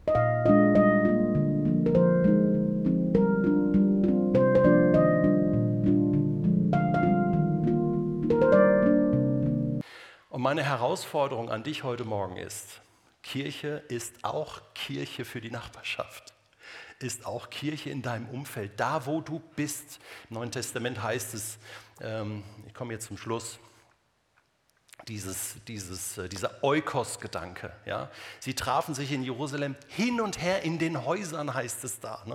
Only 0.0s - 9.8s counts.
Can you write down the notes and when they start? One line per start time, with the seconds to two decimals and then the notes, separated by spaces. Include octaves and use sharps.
0.08 D#5
0.15 A#2 F5
0.46 G#3 D4 F4 D#5
0.75 G3 D#5
1.05 A#3 F4
1.35 D3
1.65 F3 A#3
1.86 A#4
1.95 F3 C5
2.24 G#3 D#4
2.55 D3
2.85 F3 C4 D#4
3.15 G3 A#4
3.44 D4 F4
3.74 G3
4.04 C4 F4
4.34 C3 C5
4.55 C5
4.64 F3 A#3 D4 F4 D5
4.94 D#3 D#5
5.24 G3 D4 F4
5.53 A#2
5.84 G3 D4 F4
6.13 D3
6.44 F3 G#3
6.73 D3 F5
6.94 F5
7.03 G3 C4 F4
7.33 D#3
7.64 A#3 F4
7.93 G3
8.23 A#3 D#4
8.30 A#4
8.42 C5
8.52 G3 D5
8.83 A#3 D4
9.13 C3
9.43 D#3 A#3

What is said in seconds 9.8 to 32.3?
Und meine Herausforderung an dich heute Morgen ist, Kirche ist auch Kirche für die Nachbarschaft ist auch Kirche in deinem Umfeld, da wo du bist. Im Neuen Testament heißt es, ähm, ich komme jetzt zum Schluss, dieses, dieses, äh, dieser Eukos-Gedanke. Ja? Sie trafen sich in Jerusalem hin und her in den Häusern, heißt es da, ne?